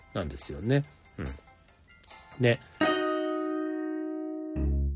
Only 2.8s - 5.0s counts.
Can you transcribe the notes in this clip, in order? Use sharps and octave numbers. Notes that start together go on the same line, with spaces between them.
D#4 F#4 D#5
C#2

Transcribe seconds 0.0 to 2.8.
なんですよね。うん。ね。